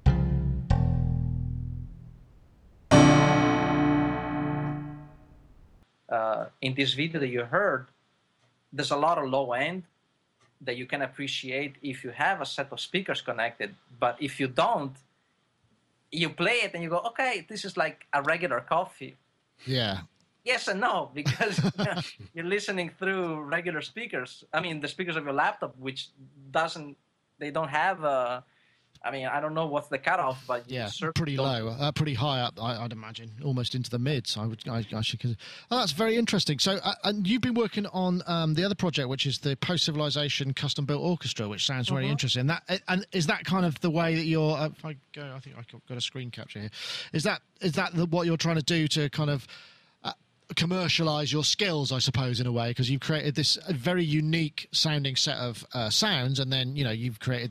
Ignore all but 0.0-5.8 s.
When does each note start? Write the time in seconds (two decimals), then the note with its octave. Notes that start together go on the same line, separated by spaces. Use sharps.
0.06 C2 C#3 F3
0.70 E1
2.91 B1 F2 D3 D5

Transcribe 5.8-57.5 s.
uh, in this video that you heard, there's a lot of low end that you can appreciate if you have a set of speakers connected. But if you don't, you play it and you go, okay, this is like a regular coffee. Yeah yes and no because you're listening through regular speakers i mean the speakers of your laptop which doesn't they don't have a I mean, I don't know what's the cutoff, but yeah, pretty low, uh, pretty high up. I, would imagine, almost into the mids. I would, I, I should. Oh, that's very interesting. So, uh, and you've been working on um, the other project, which is the post civilization custom built orchestra, which sounds very uh-huh. interesting. That and is that kind of the way that you're? Uh, I go, I think I've got a screen capture here. Is that is that the, what you're trying to do to kind of commercialize your skills, I suppose, in a way, because you've created this very unique sounding set of uh, sounds, and then you know you've created